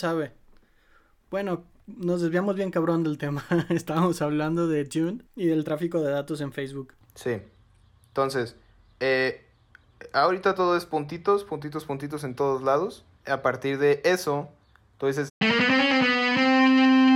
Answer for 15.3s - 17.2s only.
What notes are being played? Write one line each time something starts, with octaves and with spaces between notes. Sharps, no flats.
A3
A#3
B3
C4
C#4
C4
B3
C4